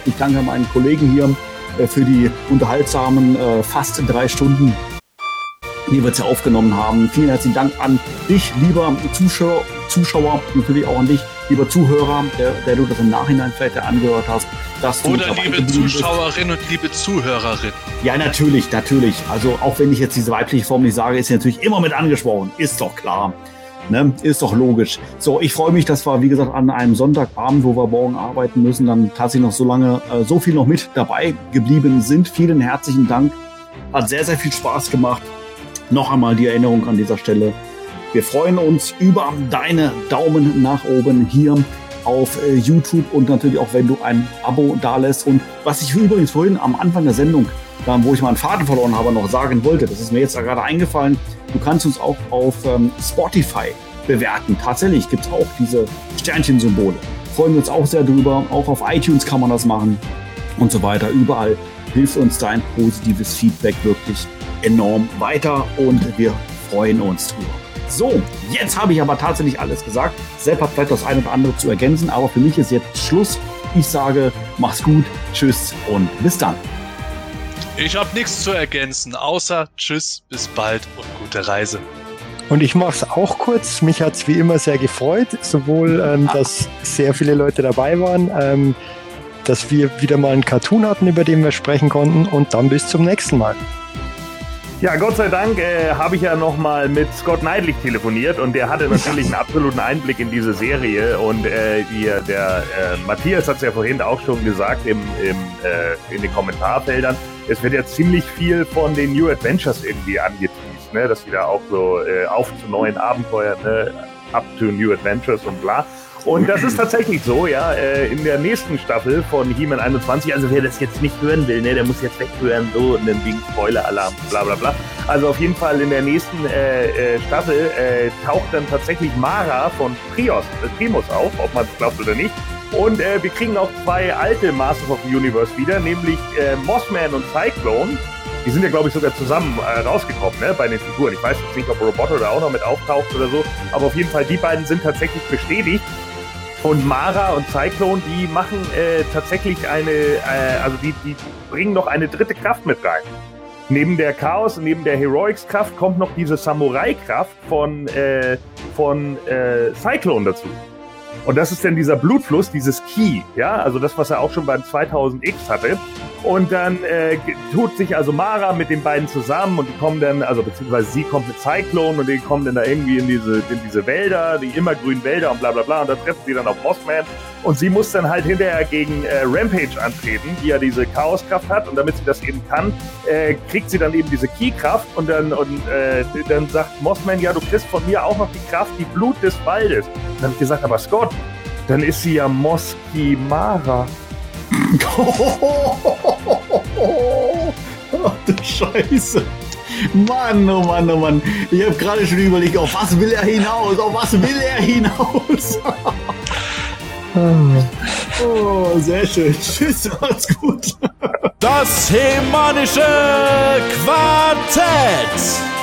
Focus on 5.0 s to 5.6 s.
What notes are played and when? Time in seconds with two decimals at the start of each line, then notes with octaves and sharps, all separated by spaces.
5.20 D6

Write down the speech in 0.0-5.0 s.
Ich danke meinen Kollegen hier äh, für die unterhaltsamen äh, fast drei Stunden